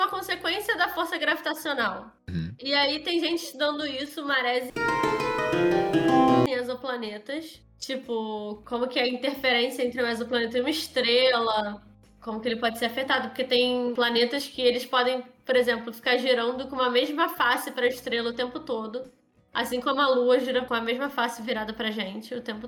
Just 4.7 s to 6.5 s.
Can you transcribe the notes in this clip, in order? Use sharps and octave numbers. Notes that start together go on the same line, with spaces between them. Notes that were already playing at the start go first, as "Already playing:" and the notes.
A#4
C5
A4
B4
D#5
F3
G3
E3
C4
B2